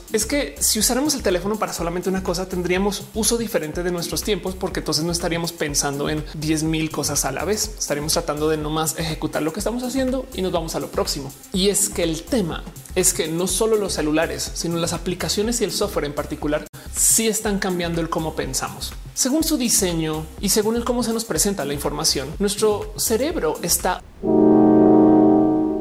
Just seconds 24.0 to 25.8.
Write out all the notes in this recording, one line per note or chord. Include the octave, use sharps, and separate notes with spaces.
C3 F#3 A3 D#4 F#4 G4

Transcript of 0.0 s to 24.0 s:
es que si usáramos el teléfono para solamente una cosa, tendríamos uso diferente de nuestros tiempos, porque entonces no estaríamos pensando en 10 mil cosas a la vez. Estaríamos tratando de no más ejecutar lo que estamos haciendo y nos vamos a lo próximo. Y es que el tema es que no solo los sino las aplicaciones y el software en particular sí están cambiando el cómo pensamos. Según su diseño y según el cómo se nos presenta la información, nuestro cerebro está